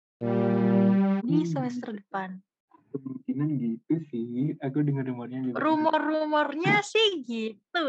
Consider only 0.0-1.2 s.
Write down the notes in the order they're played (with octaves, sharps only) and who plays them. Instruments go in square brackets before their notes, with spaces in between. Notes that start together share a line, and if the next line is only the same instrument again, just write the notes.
[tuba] A#2 [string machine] G3